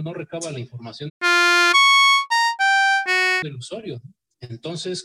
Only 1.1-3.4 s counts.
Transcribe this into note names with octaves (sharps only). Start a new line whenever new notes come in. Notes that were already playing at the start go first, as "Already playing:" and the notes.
F4
C#6
A#5
G5
F#4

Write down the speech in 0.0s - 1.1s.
no recaba la información